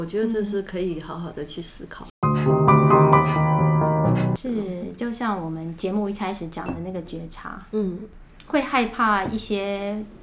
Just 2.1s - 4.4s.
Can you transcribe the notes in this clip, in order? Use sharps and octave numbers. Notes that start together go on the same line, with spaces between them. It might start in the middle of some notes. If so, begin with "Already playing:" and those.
D2 C6 D#6
C3 D#3
D2 B5 D6
C3 D#3 C6 D#6
D#2 B5 D6
D#3
D#2
D#3
B1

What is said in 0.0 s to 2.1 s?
我觉得这是可以好好的去思考的。